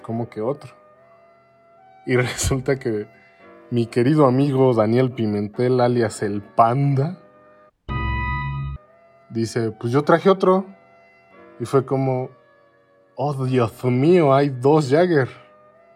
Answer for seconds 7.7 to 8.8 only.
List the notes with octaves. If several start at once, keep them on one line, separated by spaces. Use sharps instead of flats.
C2 A2 B5 D#6
C#2